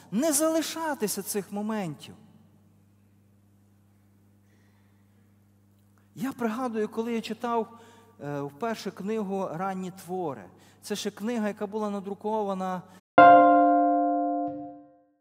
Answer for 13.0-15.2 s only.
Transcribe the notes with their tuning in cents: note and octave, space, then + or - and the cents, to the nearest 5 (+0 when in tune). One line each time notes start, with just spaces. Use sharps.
D4 +0 C5 +0 F5 +0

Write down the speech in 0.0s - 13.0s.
не залишатися цих моментів. Я пригадую, коли я читав е, вперше книгу Ранні твори. Це ще книга, яка була надрукована